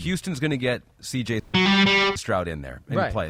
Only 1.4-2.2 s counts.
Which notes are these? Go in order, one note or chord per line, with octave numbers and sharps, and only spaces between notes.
F#3
G3
G3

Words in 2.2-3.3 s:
Stroud in there and right. play.